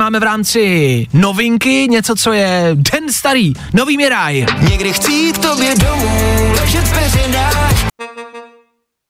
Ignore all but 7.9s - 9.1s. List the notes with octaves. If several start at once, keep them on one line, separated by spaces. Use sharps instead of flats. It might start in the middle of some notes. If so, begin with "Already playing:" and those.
A#3
A#3
A#3